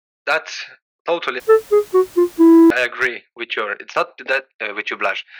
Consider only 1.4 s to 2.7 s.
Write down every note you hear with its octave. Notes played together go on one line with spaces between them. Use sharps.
A4
G#4
F#4
F4
E4